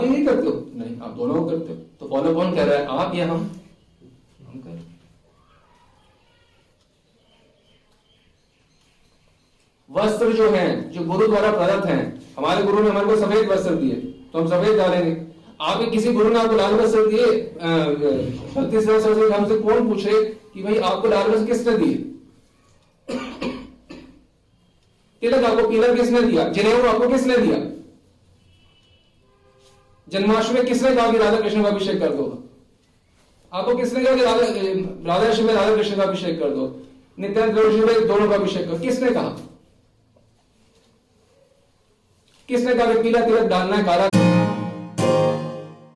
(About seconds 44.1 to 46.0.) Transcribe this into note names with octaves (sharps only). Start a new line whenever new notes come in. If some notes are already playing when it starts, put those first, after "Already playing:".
A#2 F3 G#3 D#4 G#4
D#3 A#3 F4 G#4 C5